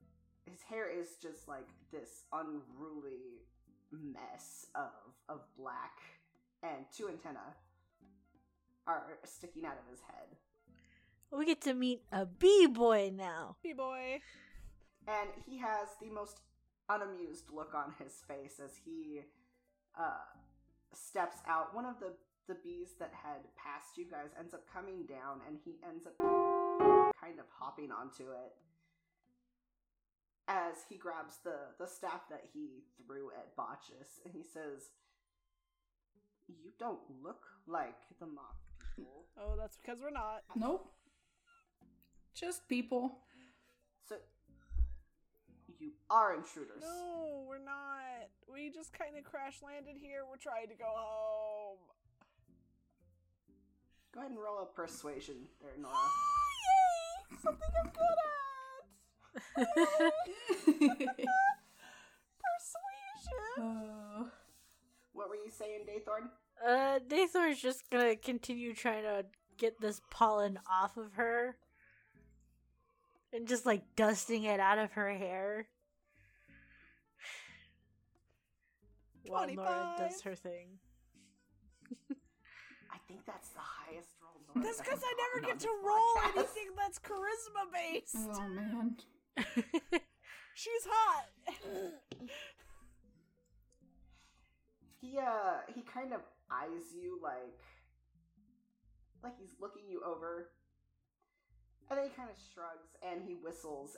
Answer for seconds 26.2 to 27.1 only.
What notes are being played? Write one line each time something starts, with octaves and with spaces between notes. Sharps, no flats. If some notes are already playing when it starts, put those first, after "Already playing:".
Already playing: F4 G4
F#4 G#4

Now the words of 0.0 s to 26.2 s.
his hair is just like this unruly mess of of black and two antennae are sticking out of his head we get to meet a bee boy now. B boy. and he has the most unamused look on his face as he uh steps out one of the the bees that had passed you guys ends up coming down and he ends up